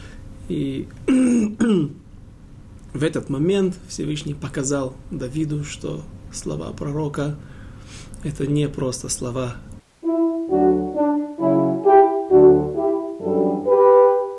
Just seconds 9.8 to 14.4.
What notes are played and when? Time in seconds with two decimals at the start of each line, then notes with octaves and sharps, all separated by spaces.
10.04 E4
10.49 D2 D3 F#3 D4 F#4
10.95 D4
11.39 C#3 F#3 C#4 E4
11.85 E4 G4
12.30 D2 D3 F#3 D4 F#4
12.75 E4 G4
13.21 F#2 E3 G3 D4 F#4 A4
13.67 G4 B4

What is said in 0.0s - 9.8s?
И в этот момент Всевышний показал Давиду, что слова пророка– это не просто слова,